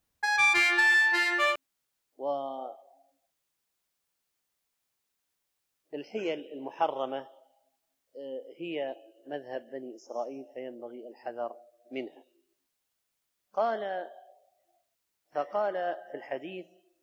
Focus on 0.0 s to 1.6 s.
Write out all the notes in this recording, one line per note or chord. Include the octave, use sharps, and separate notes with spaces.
G#5
D6
F4
A5
F4
D5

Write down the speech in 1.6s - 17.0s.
و الحيل المحرمة آه، هي مذهب بني إسرائيل فينبغي الحذر منها. قال فقال في الحديث